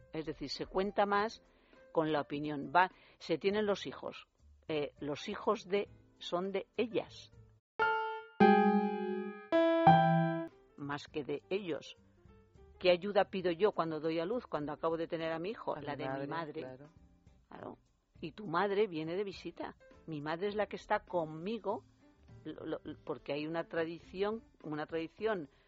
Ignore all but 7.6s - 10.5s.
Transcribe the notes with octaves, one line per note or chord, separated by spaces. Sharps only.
A4 F6
G3 G#3 F#4 G#4 G5
E4
E3 G5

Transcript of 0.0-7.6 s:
Es decir, se cuenta más con la opinión. Va, se tienen los hijos. Eh, los hijos de son de ellas,